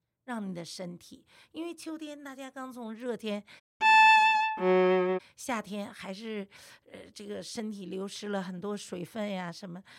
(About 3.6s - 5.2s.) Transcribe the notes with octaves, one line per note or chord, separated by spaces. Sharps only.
A5
F#3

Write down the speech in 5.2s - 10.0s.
夏天还是，呃，这个身体流失了很多水分呀，什么